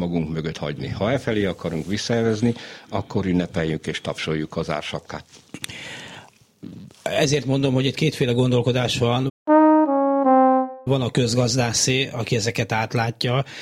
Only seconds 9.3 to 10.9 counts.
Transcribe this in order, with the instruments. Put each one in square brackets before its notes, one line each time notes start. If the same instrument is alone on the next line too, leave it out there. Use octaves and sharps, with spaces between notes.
[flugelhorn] D#4
C#4
C4